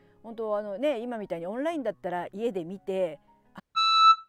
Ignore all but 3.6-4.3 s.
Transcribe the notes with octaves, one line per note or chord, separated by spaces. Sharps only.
E6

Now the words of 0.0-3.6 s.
本当あのね今みたいにオンラインだったら家で見て